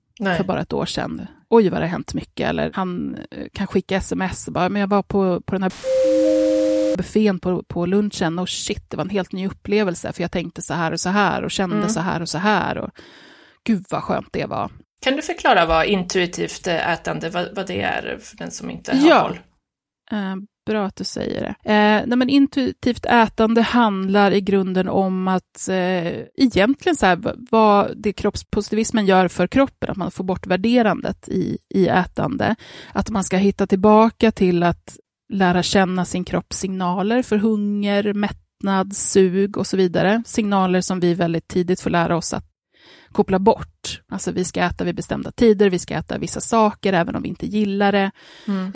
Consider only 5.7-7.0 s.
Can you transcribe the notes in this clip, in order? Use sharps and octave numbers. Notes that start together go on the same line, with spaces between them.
C5
D#4
D#5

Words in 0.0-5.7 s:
Nej. för bara ett år sedan. Oj, vad det har hänt mycket. Eller han eh, kan skicka sms och bara, men jag var på, på den här